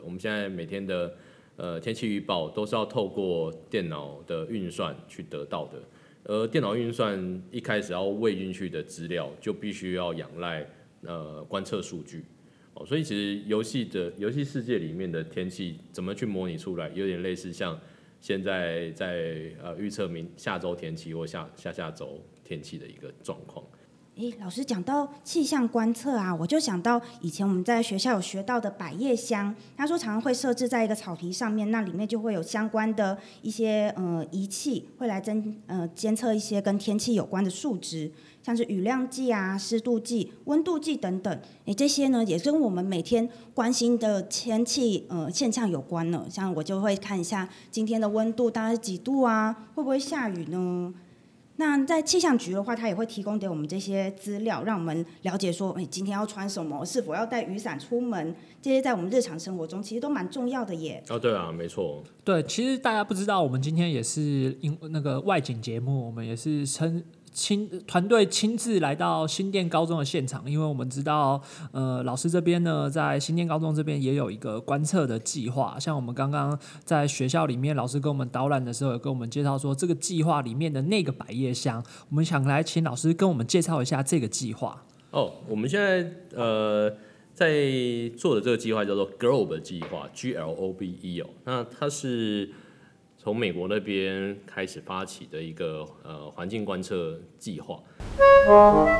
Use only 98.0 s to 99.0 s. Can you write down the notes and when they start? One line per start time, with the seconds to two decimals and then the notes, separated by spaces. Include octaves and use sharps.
98.20 C#5
98.45 G#3
98.69 D#3
98.86 E5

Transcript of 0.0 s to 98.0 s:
我们现在每天的呃天气预报都是要透过电脑的运算去得到的。而电脑运算一开始要喂进去的资料，就必须要仰赖呃观测数据哦，所以其实游戏的游戏世界里面的天气怎么去模拟出来，有点类似像现在在呃预测明下周天气或下下下周天气的一个状况。诶，老师讲到气象观测啊，我就想到以前我们在学校有学到的百叶箱，他说常常会设置在一个草皮上面，那里面就会有相关的一些呃仪器，会来侦呃监测一些跟天气有关的数值，像是雨量计啊、湿度计、温度计等等。诶，这些呢也跟我们每天关心的天气呃现象有关呢。像我就会看一下今天的温度大概是几度啊，会不会下雨呢？那在气象局的话，它也会提供给我们这些资料，让我们了解说，哎，今天要穿什么，是否要带雨伞出门，这些在我们日常生活中其实都蛮重要的耶。哦，对啊，没错。对，其实大家不知道，我们今天也是因那个外景节目，我们也是称。亲团队亲自来到新店高中的现场，因为我们知道，呃，老师这边呢，在新店高中这边也有一个观测的计划。像我们刚刚在学校里面，老师跟我们导览的时候，有跟我们介绍说，这个计划里面的那个百叶箱，我们想来请老师跟我们介绍一下这个计划。哦，我们现在呃在 做的这个计划叫做 Globe 计划，G L O B E 哦，那它是。从美国那边开始发起的一个呃环境观测计划，